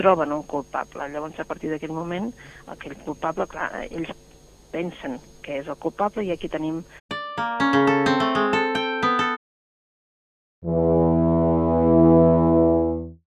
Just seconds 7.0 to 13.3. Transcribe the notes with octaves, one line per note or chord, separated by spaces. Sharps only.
D5
A#3
C#4
C#3
A4
C4
A3
G#3
A4
G5
B3
A4
E2 E3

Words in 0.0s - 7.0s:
troben un culpable. Llavors, a partir d'aquell moment, aquell culpable, clar, ells pensen que és el culpable i aquí tenim,